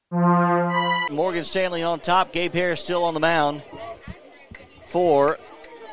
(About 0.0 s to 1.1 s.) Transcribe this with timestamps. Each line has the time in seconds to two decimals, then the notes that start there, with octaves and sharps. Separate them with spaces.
0.11 F3
0.68 B5